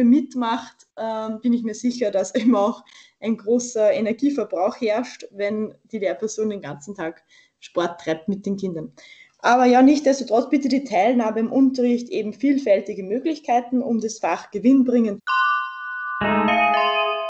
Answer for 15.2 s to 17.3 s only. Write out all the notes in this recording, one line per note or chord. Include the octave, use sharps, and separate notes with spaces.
C6 D6 F#6
G#3 A3 D#4
G#4 F5 C#7
E5 C6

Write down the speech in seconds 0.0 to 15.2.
mitmacht, ähm, bin ich mir sicher, dass eben auch ein großer Energieverbrauch herrscht, wenn die Lehrperson den ganzen Tag Sport treibt mit den Kindern. Aber ja, nichtsdestotrotz bitte die Teilnahme im Unterricht eben vielfältige Möglichkeiten, um das Fach gewinnbringend